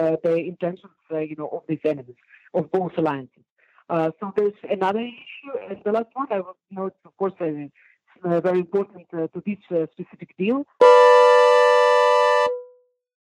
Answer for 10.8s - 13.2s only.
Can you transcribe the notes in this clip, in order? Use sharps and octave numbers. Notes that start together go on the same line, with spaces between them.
B4 D5 A5 B5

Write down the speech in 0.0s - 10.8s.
the intentions, you know, of these enemies, of both alliances. So there's another issue, and the last one I will note, of course, uh, very important uh, to this uh, specific deal